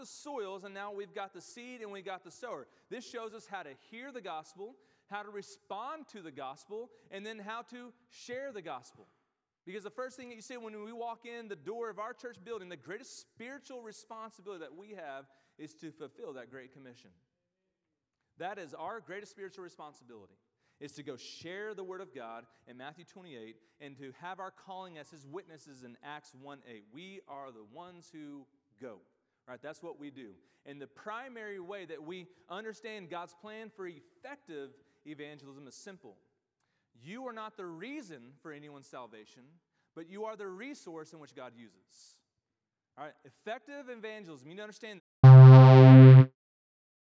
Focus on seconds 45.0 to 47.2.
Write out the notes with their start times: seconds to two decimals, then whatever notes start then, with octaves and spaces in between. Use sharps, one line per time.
45.23 C3